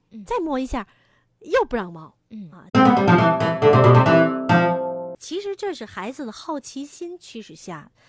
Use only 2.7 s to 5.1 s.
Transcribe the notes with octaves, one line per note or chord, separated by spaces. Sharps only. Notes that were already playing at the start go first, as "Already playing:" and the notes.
C4
B3
G3
F3
E3
E3
D3
C3
B2
C3
E3
F3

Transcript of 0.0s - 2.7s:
嗯再摸一下，又不让摸嗯啊。